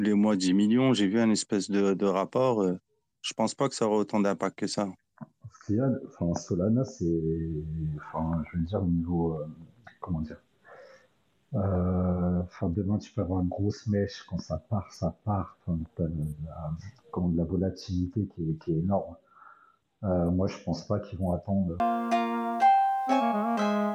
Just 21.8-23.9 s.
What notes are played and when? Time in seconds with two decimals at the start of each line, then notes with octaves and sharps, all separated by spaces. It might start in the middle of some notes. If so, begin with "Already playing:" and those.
Already playing: A#3 F4 C5 F5
22.11 F4 A#4 F5 A#5
22.60 C5 G5 C6
23.09 C4 C#5 E5 G#5 C#6
23.21 A#3
23.33 G#3
23.45 A#3
23.57 G#3 C5 E5 G#5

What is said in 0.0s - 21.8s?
les mois 10 millions. J'ai vu un espèce de, de rapport. je pense pas que ça aura autant d'impact que ça Solana, c'est, enfin, je veux dire, au niveau, euh, comment dire, euh, enfin, demain, tu peux avoir une grosse mèche, quand ça part, ça part, enfin, de la, volatilité qui est, énorme. Euh, moi, je pense pas qu'ils vont attendre,